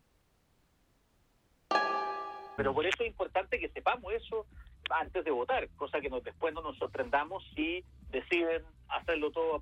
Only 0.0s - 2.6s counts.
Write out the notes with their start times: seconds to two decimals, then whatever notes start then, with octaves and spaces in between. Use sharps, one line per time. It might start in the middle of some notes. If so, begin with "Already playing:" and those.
1.71 G4 G#5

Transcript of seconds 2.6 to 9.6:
pero por eso es importante que sepamos eso antes de votar, cosa que nos, después no nos sorprendamos si deciden hacerlo todo a